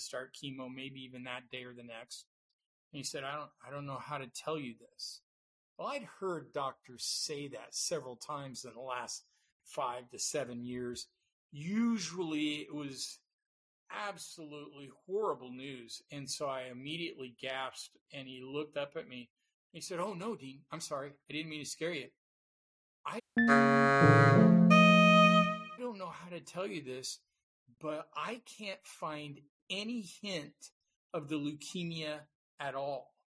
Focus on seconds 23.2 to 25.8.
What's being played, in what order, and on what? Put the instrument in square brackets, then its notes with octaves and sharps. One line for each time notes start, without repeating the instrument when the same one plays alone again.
[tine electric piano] A#3 A6
[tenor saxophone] C#3
[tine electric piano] A#2 D3 E3
F3 A3
[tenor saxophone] D#5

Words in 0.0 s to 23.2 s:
start chemo maybe even that day or the next. And he said, I don't, I don't know how to tell you this. Well, I'd heard doctors say that several times in the last five to seven years. Usually it was absolutely horrible news. And so I immediately gasped and he looked up at me. He said, Oh, no, Dean, I'm sorry. I didn't mean to scare you. I